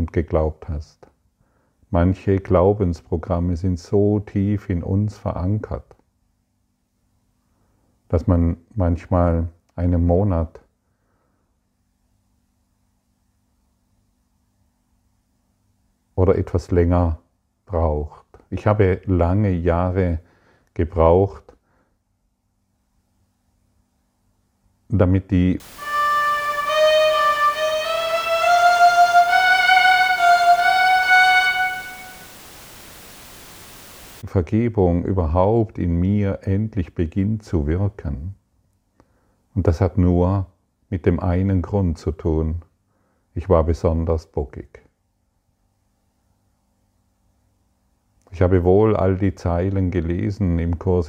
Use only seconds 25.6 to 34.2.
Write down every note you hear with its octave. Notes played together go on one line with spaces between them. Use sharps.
D5
D#5
D5
D#5
E5
E5
F5
F#5
F5
F#5
F#5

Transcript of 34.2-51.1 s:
Vergebung überhaupt in mir endlich beginnt zu wirken. Und das hat nur mit dem einen Grund zu tun. Ich war besonders bockig. Ich habe wohl all die Zeilen gelesen im Kurs